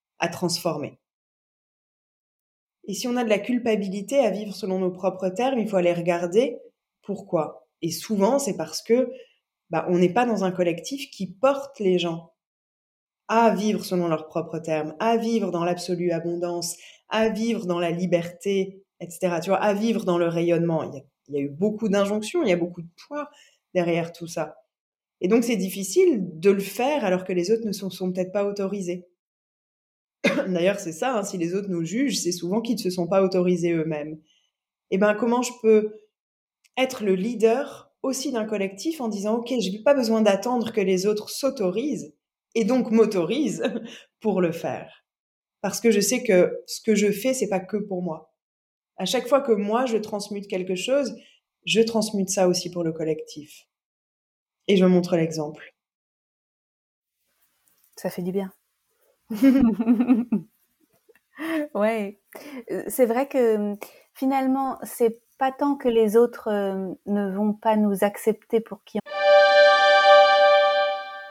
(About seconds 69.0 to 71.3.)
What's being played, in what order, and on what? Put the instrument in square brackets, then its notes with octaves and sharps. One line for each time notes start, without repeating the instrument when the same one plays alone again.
[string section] D5 G5